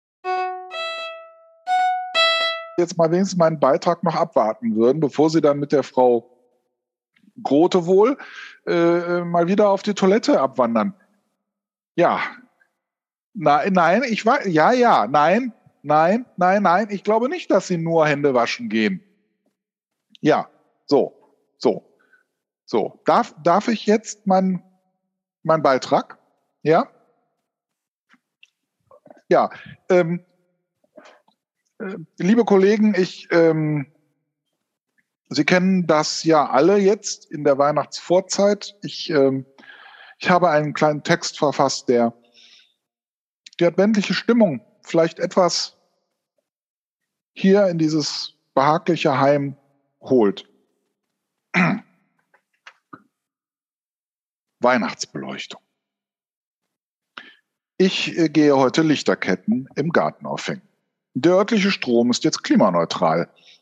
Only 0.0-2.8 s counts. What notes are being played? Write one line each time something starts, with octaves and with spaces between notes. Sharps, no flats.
F#4
E5
F#5
E5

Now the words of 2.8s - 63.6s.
jetzt mal wenigstens meinen Beitrag noch abwarten würden, bevor Sie dann mit der Frau Grote wohl äh, mal wieder auf die Toilette abwandern. Ja. Nein, nein, ich war, ja, ja, nein, nein, nein, nein, ich glaube nicht, dass sie nur Hände waschen gehen. Ja, so, so, so. Darf, darf ich jetzt meinen mein Beitrag? Ja? Ja, ähm, äh, liebe Kollegen, ich, ähm, Sie kennen das ja alle jetzt in der Weihnachtsvorzeit. Ich, ähm, ich habe einen kleinen Text verfasst, der die adventliche Stimmung vielleicht etwas hier in dieses behagliche Heim holt. Weihnachtsbeleuchtung. Ich äh, gehe heute Lichterketten im Garten aufhängen. Der örtliche Strom ist jetzt klimaneutral.